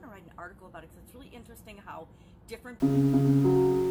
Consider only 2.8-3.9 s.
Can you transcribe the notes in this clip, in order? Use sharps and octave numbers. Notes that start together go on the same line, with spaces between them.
C#3
C#3
F#3